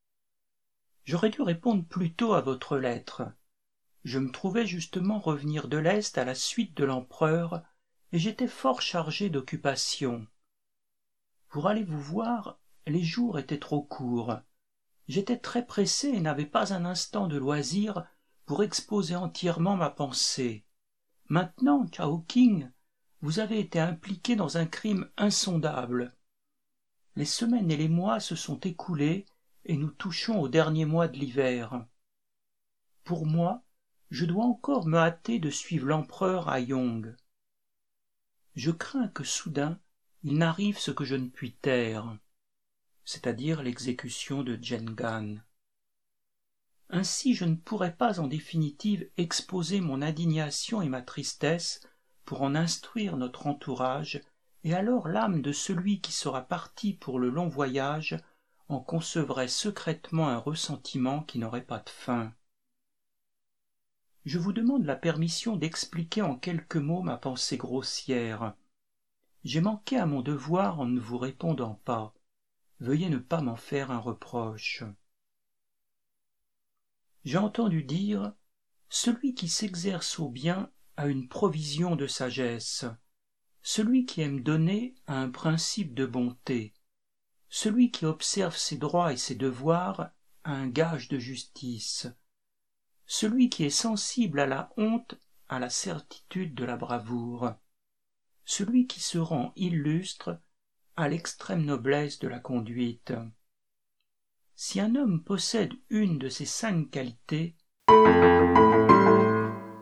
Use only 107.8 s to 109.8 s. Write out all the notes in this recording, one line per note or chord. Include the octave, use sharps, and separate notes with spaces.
A3 B5
F2
F2
F2
A2 B5
A2
G3 C6
A2